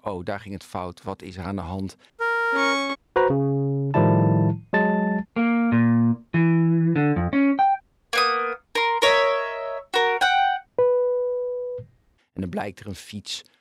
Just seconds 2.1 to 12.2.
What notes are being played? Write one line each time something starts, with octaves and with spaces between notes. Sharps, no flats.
A#4
C#4 C#6
F#4 B4 C5 A#5
C#3
A2 D#3 F3 G3 E4 A5
F#3 G#3 A5 A6
A#3
A#2
E3
D3
F2
C#4
G5
A#3 B3 D#6
A#4 C6
A#4 C#5 D#5 E5
F#4 A#4
F#5 G5
B4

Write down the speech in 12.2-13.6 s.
En dan blijkt er een fiets